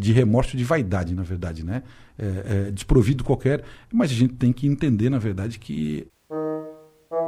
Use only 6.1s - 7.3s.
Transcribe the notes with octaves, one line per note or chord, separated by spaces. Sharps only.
D#3
E3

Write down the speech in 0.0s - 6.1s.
de remorso, de vaidade, na verdade, né? É, é, desprovido qualquer. Mas a gente tem que entender, na verdade, que